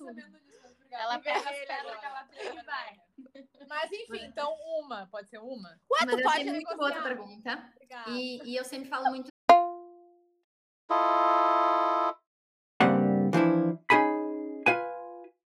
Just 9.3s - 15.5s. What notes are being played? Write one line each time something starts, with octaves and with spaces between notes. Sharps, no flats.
F4
E4 F4 A4 D#5
G2 C#3 G3 A#3 C4 F#5
E3 F3 D4 E4
C#4 D#4 G#4 G#5 B5
F4 B4 G#5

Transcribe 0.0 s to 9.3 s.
tudo. Disso, ela pega as pedras que ela tem e vai. Mas enfim, então uma. Pode ser uma? Ué, Mas tu pode tenho muito outra pergunta. E, e, eu sempre falo muito